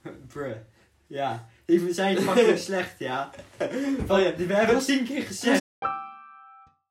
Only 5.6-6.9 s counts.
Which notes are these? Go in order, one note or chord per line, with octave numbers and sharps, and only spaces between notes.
G5 D6 E6